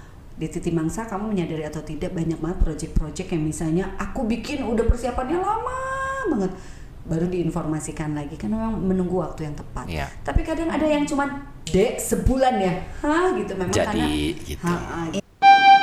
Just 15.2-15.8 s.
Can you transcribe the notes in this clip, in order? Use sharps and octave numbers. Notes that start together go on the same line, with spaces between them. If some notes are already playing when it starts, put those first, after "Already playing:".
G5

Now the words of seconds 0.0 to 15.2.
di titik mangsa kamu menyadari atau tidak banyak banget project-project yang misalnya aku bikin udah persiapannya lama banget baru diinformasikan lagi kan memang menunggu waktu yang tepat. Iya. Tapi kadang ada yang cuman dek sebulan ya, hah gitu memang Jadi, karena gitu. Ha, ha, gitu.